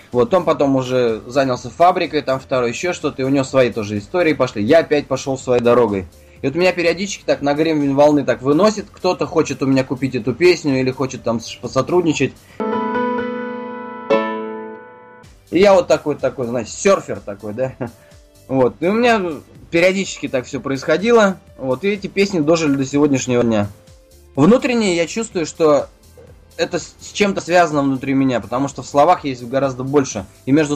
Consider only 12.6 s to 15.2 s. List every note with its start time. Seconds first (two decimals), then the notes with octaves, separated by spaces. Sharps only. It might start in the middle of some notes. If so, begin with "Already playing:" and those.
Already playing: G#3 A3 B3 C#4 A4 B4
12.72 B3 B4
12.95 B3 B4
13.18 B3 B4
14.10 A3 E4 A4 C#5